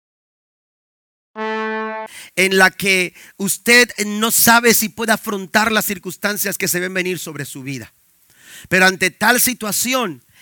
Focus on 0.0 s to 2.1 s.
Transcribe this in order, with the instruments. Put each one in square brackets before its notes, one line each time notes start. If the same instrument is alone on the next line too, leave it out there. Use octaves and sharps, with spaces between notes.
[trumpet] A3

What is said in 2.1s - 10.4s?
en la que usted no sabe si puede afrontar las circunstancias que se ven venir sobre su vida. Pero ante tal situación,